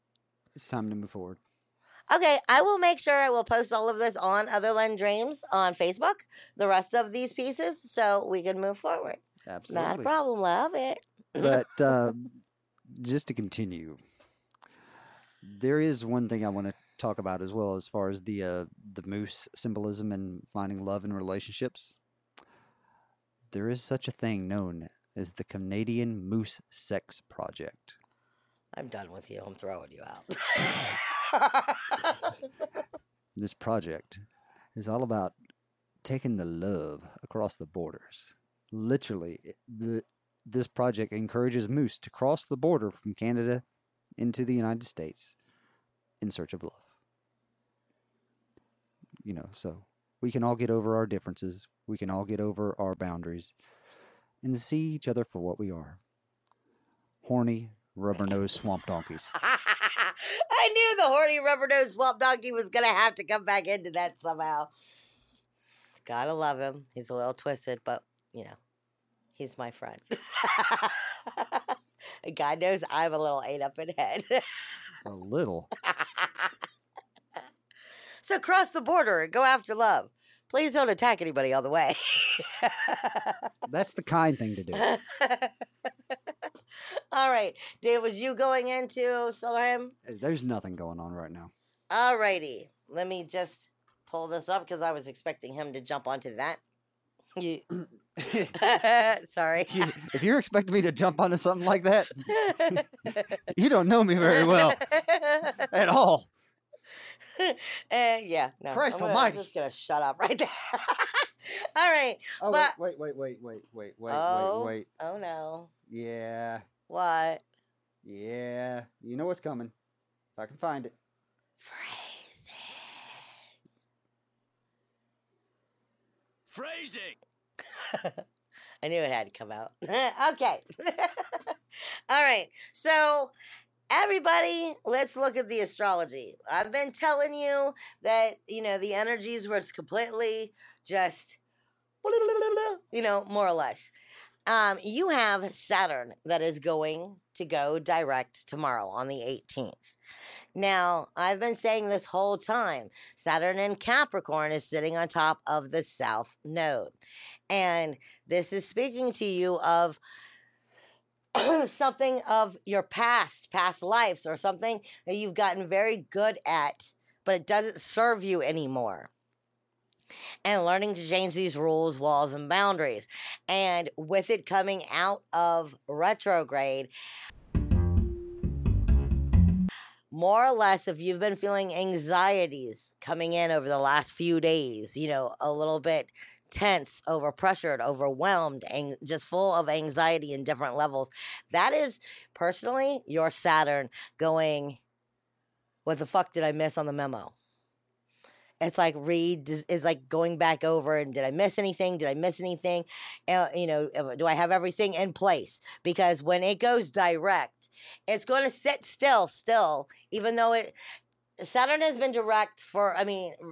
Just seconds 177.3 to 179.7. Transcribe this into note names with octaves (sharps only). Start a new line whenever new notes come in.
D3
F2
F4
C#2
G1
C#2
C#2
F2
F#3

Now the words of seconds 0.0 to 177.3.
It's time to move forward. Okay, I will make sure I will post all of this on Otherland Dreams on Facebook, the rest of these pieces, so we can move forward. Absolutely. Not a problem. Love it. but uh, just to continue, there is one thing I want to talk about as well, as far as the uh, the moose symbolism and finding love in relationships. There is such a thing known as the Canadian Moose Sex Project. I'm done with you. I'm throwing you out. This project is all about taking the love across the borders. Literally, the this project encourages moose to cross the border from Canada into the United States in search of love. You know, so we can all get over our differences, we can all get over our boundaries and see each other for what we are. Horny, rubber-nosed swamp donkeys. I knew the horny rubber nosed swamp donkey was gonna have to come back into that somehow. Gotta love him. He's a little twisted, but you know, he's my friend. God knows I'm a little ate up in head. A little. so cross the border and go after love. Please don't attack anybody on the way. That's the kind thing to do. All right, Dave, was you going into Solarham? Uh, there's nothing going on right now. All righty. Let me just pull this up because I was expecting him to jump onto that. You- Sorry. if you're expecting me to jump onto something like that, you don't know me very well at all. Uh, yeah, no. Christ I'm, gonna, almighty. I'm just gonna shut up right there. All right. Oh but wait, wait, wait, wait, wait, wait, oh, wait, wait. oh no. Yeah, What? yeah. You know what's coming. If I can find it. Phrasing. Phrasing. I knew it had to come out. okay. All right. So, everybody, let's look at the astrology. I've been telling you that, you know, the energies was completely just, you know, more or less. Um, you have Saturn that is going to go direct tomorrow on the 18th. Now, I've been saying this whole time Saturn in Capricorn is sitting on top of the South Node. And this is speaking to you of something of your past, past lives, or something that you've gotten very good at, but it doesn't serve you anymore. And learning to change these rules, walls, and boundaries. And with it coming out of retrograde,